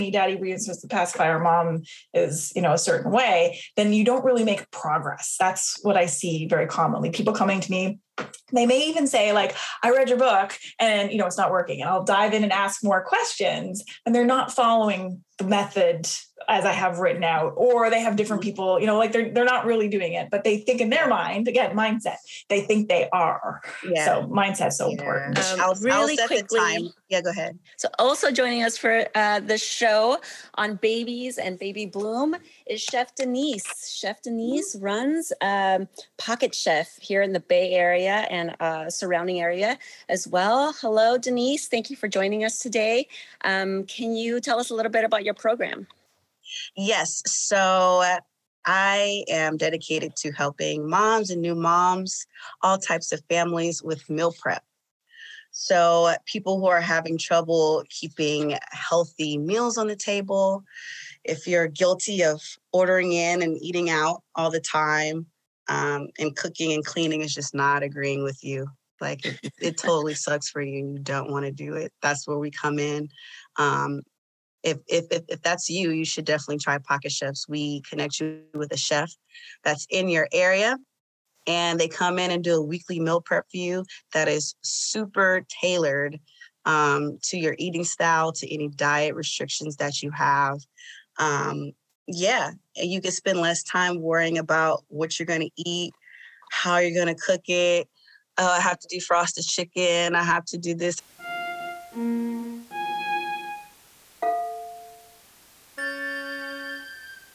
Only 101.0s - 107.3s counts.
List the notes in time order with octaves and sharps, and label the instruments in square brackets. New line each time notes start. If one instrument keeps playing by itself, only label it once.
[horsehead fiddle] F5
A#3
G#5
[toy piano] A4 F5
[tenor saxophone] C#4 [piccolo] G6 [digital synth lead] A6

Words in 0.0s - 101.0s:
me, daddy reinforces the pacifier, mom is, you know, a certain way, then you don't really make progress. That's what I see very commonly. People coming to me they may even say like i read your book and you know it's not working and i'll dive in and ask more questions and they're not following the method as I have written out, or they have different mm-hmm. people, you know, like they're they're not really doing it, but they think in their mind, again, mindset, they think they are. Yeah. So mindset's so yeah. important. Um, I'll, really I'll quickly. Yeah, go ahead. So also joining us for uh, the show on babies and baby bloom is Chef Denise. Chef Denise mm-hmm. runs um, Pocket Chef here in the Bay Area and uh, surrounding area as well. Hello, Denise. Thank you for joining us today. Um, can you tell us a little bit about your program? Yes. So I am dedicated to helping moms and new moms, all types of families with meal prep. So, people who are having trouble keeping healthy meals on the table, if you're guilty of ordering in and eating out all the time, um, and cooking and cleaning is just not agreeing with you, like it, it totally sucks for you you don't want to do it, that's where we come in. Um, if, if, if, that's you, you should definitely try Pocket Chefs. We connect you with a chef that's in your area and they come in and do a weekly meal prep for you that is super tailored um, to your eating style, to any diet restrictions that you have. Um, yeah, and you can spend less time worrying about what you're going to eat, how you're going to cook it. Oh, I have to defrost the chicken. I have to do this.